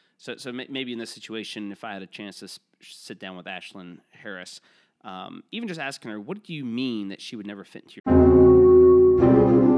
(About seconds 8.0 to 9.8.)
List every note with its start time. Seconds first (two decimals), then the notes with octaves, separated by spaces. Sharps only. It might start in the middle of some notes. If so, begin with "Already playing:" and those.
8.06 E2 C#3 F3 G#3 C4 F#4
9.18 C#2 B2 G3 C4 F4
9.29 A4
9.33 G#4
9.46 F4
9.62 D4